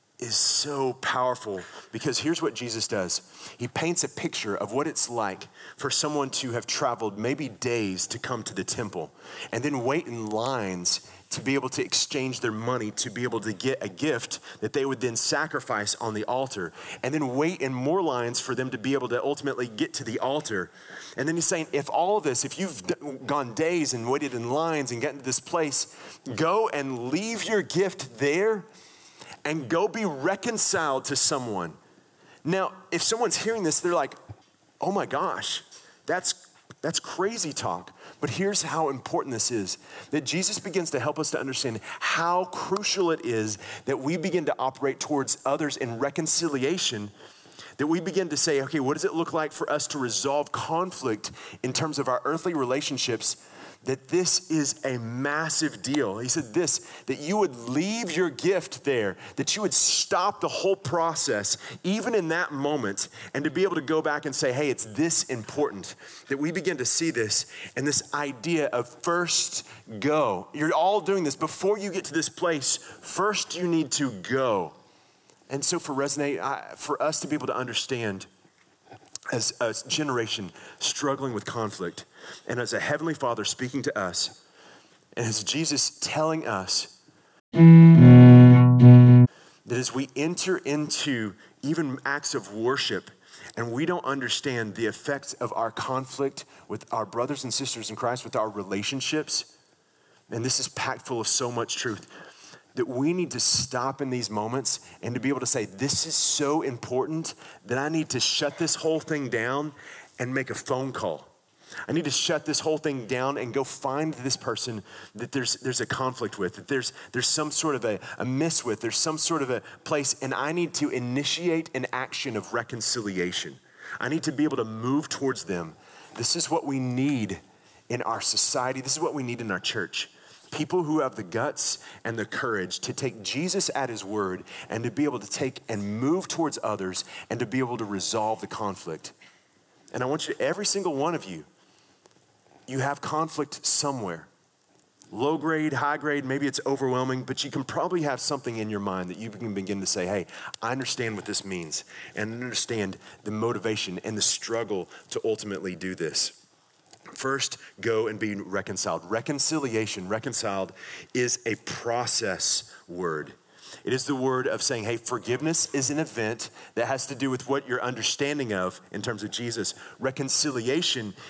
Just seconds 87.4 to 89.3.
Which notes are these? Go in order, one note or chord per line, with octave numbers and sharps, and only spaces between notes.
E3
B2
B2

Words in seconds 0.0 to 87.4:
is so powerful because here's what Jesus does He paints a picture of what it's like for someone to have traveled maybe days to come to the temple and then wait in lines to be able to exchange their money to be able to get a gift that they would then sacrifice on the altar and then wait in more lines for them to be able to ultimately get to the altar. And then he's saying, if all this, if you've gone days and waited in lines and gotten to this place, go and leave your gift there and go be reconciled to someone. Now, if someone's hearing this, they're like, oh my gosh, that's, that's crazy talk. But here's how important this is that Jesus begins to help us to understand how crucial it is that we begin to operate towards others in reconciliation. That we begin to say, okay, what does it look like for us to resolve conflict in terms of our earthly relationships that this is a massive deal. He said this that you would leave your gift there, that you would stop the whole process, even in that moment, and to be able to go back and say, hey, it's this important. That we begin to see this and this idea of first go. You're all doing this. Before you get to this place, first you need to go. And so, for Resonate, I, for us to be able to understand as a generation struggling with conflict, and as a Heavenly Father speaking to us, and as Jesus telling us